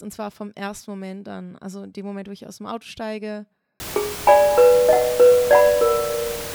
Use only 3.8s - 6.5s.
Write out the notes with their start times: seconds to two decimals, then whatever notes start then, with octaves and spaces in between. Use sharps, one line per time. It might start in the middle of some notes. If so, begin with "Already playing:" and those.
3.96 G#4
4.27 D5 G#5 B5
4.58 B4
4.89 D#5 F#5
5.20 B4
5.51 D5 F#5 B5
5.81 A#4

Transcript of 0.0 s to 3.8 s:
Und zwar vom ersten Moment an. Also in dem Moment, wo ich aus dem Auto steige,